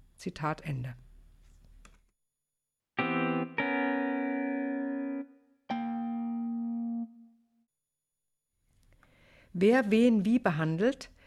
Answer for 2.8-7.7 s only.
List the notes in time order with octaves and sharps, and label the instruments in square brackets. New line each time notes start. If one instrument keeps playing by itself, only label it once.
[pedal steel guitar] E3 B3 C4 G4
B3 C#4 A#4
[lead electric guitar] A#3 G5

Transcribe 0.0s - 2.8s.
Zitat Ende.